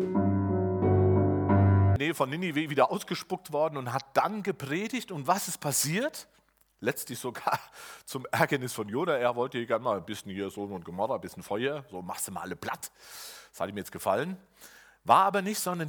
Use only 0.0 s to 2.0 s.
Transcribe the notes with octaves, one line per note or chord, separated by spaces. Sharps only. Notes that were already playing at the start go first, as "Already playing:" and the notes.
Already playing: F#3
G2
F#3
G1 F#4
G2
G2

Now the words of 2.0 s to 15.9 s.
Nähe von Ninive wieder ausgespuckt worden und hat dann gepredigt. Und was ist passiert? Letztlich sogar zum Ärgernis von Jona. Er wollte hier gerne mal ein bisschen hier so und Gemorra, ein bisschen Feuer, so machst du mal alle platt. Das hat ihm jetzt gefallen. War aber nicht, sondern